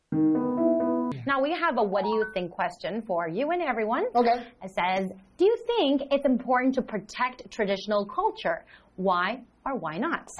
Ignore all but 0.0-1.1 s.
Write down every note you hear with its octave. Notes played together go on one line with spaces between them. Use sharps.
D#3
B3
E4
B3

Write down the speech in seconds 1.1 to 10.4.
Now we have a what do you think question for you and everyone. Okay. It says, do you think it's important to protect traditional culture? Why or why not?